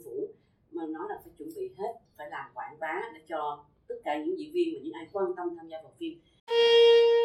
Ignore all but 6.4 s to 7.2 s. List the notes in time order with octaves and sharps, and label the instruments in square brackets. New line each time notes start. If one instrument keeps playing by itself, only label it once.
[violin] A#4